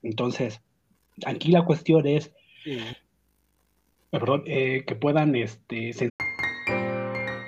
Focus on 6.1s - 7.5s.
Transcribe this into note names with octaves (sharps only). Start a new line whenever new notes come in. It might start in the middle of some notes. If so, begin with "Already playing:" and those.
C7
C7
A#6
A#2 G3 C4 D7
C7
A#6